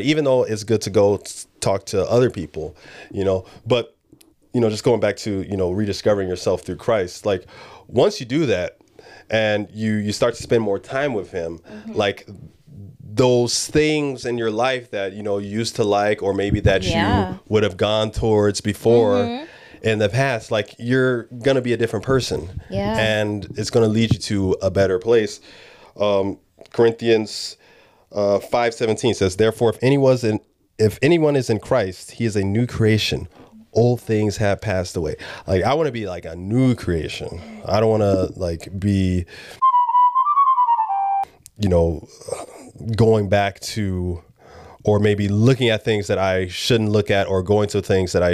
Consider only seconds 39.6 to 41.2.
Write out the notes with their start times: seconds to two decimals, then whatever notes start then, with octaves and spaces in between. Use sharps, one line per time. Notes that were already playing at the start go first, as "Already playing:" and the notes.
39.62 C6
39.72 B5
39.87 A#5
39.93 B5
40.15 C6
40.25 D6
40.36 C#6
40.46 C6
40.56 B5
40.67 A#5
40.78 A5
40.88 G5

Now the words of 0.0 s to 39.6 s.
Even though it's good to go s- talk to other people, you know, but you know, just going back to you know rediscovering yourself through Christ. Like once you do that, and you you start to spend more time with Him, like those things in your life that you know you used to like or maybe that Yeah. you would have gone towards before in the past like you're gonna be a different person. Yeah. and it's gonna lead you to a better place. Um, corinthians uh, 517 says therefore if anyone's in if anyone is in christ he is a new creation. Old things have passed away. Like i want to be like a new creation. I don't want to like be